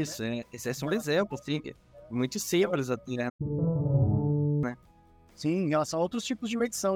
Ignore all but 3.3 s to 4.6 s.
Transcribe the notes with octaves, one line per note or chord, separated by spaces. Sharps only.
D3
E3
D3
C#3
B2
G#2
D3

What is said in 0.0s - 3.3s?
Isso, né? é. Esse é só um exemplo, assim, muito simples até,